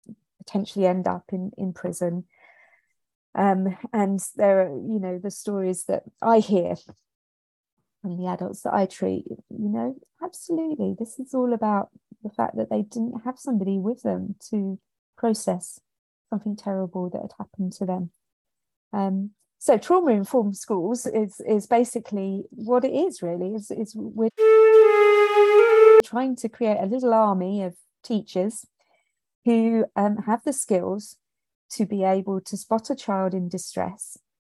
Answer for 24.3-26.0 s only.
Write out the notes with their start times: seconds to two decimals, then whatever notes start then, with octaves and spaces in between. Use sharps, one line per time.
24.38 A4
24.72 A4
24.82 G#4
25.59 A#4
25.70 A4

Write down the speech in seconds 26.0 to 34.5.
trying to create a little army of teachers who um, have the skills to be able to spot a child in distress